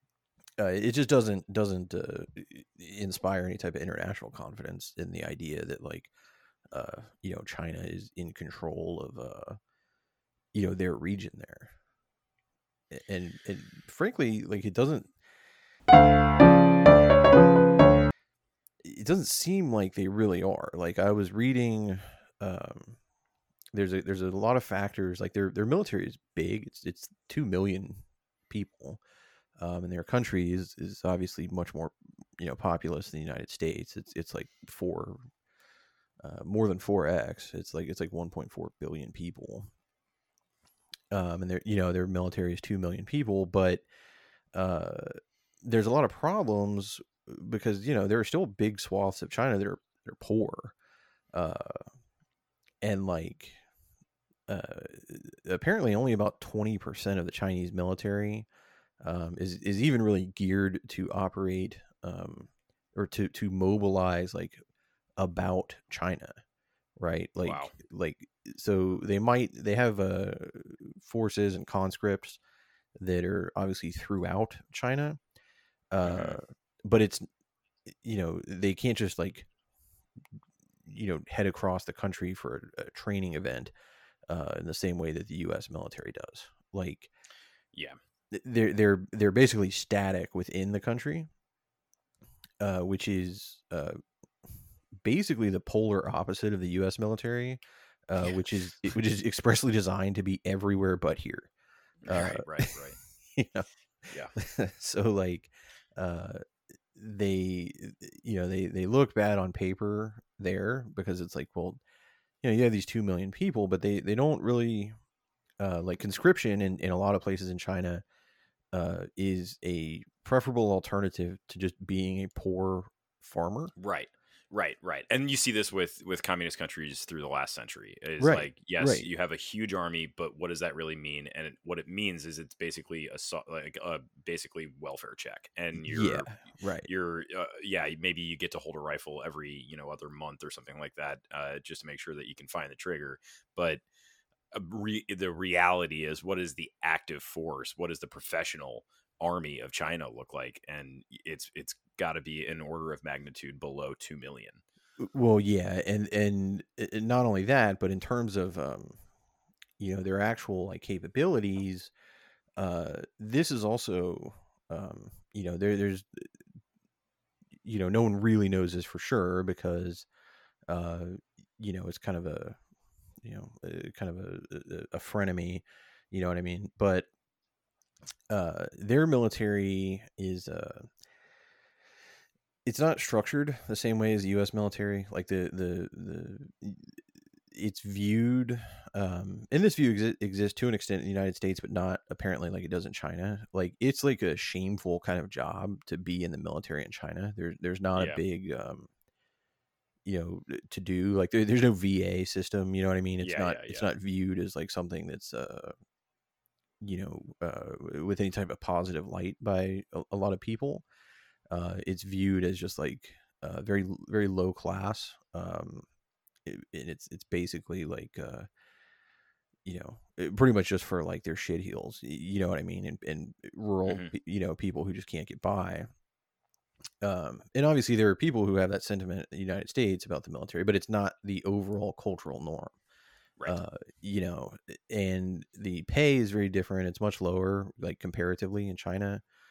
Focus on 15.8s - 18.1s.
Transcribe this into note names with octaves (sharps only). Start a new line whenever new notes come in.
F#5
D2 F5
C#3 F3 D5
D2 D5
C#5
C#5
C#3 F3 B4
B4
D2 C#5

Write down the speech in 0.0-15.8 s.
Uh, it just doesn't doesn't uh, inspire any type of international confidence in the idea that like, uh, you know, China is in control of, uh, you know, their region there, and and frankly, like it doesn't